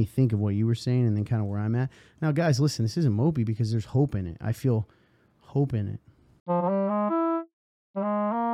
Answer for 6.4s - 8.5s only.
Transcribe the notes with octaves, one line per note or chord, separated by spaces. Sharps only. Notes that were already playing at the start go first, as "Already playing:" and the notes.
F3
F3
G3
G#3
E4
G3
G#3
A#3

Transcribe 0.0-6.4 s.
think of what you were saying and then kind of where I'm at. Now, guys, listen, this isn't mopey because there's hope in it. I feel hope in it.